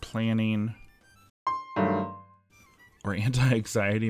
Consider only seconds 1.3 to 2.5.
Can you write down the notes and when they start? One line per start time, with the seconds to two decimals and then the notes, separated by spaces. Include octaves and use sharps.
1.47 C6
1.76 G2 D#3 F#3 A3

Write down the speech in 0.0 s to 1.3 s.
planning,